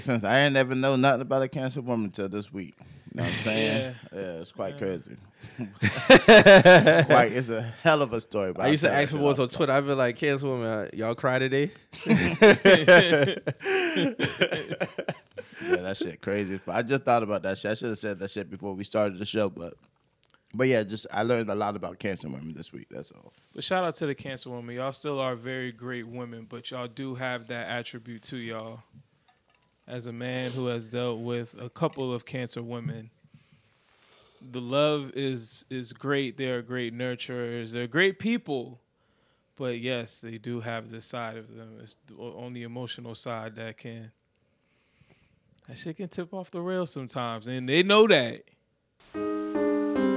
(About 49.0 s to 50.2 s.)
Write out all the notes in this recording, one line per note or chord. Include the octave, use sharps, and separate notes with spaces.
G#3 D#4
G#3 D4
G3 C4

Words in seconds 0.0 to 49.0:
sense. I ain't never know nothing about a cancer woman until this week. You know what I'm saying? yeah, it's quite Yeah. crazy. quite, it's a hell of a story. but I used to ask that for boys on Twitter. I be like, "Cancel women, uh, y'all cry today?" Yeah, that shit crazy. I just thought about that shit. I should have said that shit before we started the show, but but yeah, just I learned a lot about cancer women this week. That's all. But shout out to the cancer women. Y'all still are very great women, but y'all do have that attribute to y'all. As a man who has dealt with a couple of cancer women, the love is is great. They are great nurturers. They're great people. But yes, they do have this side of them. It's on the emotional side that can that shit can tip off the rails sometimes, and they know that.